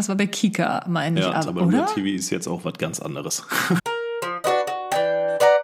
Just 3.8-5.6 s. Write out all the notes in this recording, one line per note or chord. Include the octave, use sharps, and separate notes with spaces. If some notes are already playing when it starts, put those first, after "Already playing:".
A#4
F3
D4 F#4 B4 D#5
F#4
E3 D4 G5
B4 D5 F#5 A#5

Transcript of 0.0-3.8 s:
Das war bei Kika, meine ich. Ja, aber, Tabaluga oder? TV ist jetzt auch was ganz anderes.